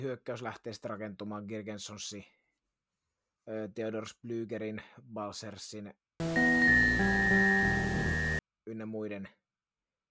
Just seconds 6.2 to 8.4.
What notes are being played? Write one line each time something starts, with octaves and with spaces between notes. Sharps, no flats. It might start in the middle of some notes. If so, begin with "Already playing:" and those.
Already playing: E3
B3 A#6
A#6
A#1 A6
G3 G#6
G3
E1
D#2